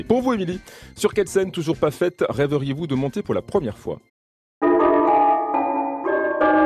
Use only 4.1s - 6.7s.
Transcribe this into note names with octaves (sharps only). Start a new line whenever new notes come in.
D4 F4 A4 E5
E4 G4 A4 D#5 D6
E5 F5 G#5
C#4 E4 C#5 F5 A5
E4 F#4 G4 D5 D#5
D#4 C5 D5 D#5 G#5 D6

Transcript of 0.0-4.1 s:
Pour vous, Émilie, sur quelle scène toujours pas faite rêveriez-vous de monter pour la première fois?